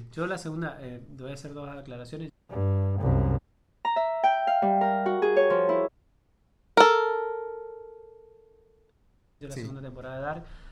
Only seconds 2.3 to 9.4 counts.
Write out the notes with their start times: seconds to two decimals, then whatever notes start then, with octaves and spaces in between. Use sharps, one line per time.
2.51 G2
3.00 C2 F#2
3.85 A#5
3.96 E5
4.24 G5
4.47 F5
4.62 G3
4.81 A#4
5.06 F#4
5.22 G#4
5.36 C#5
5.50 F3
5.69 E4
6.77 A4 A#4